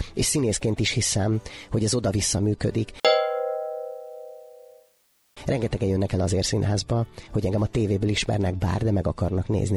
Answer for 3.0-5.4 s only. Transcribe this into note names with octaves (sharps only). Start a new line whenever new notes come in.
B4 C5 D#5 G5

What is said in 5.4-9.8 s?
Rengetegen jönnek el azért színházba, hogy engem a tévéből ismernek bár, de meg akarnak nézni,